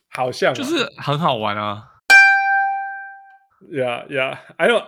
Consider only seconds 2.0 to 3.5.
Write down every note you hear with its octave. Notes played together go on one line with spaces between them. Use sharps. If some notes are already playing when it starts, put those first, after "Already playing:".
G5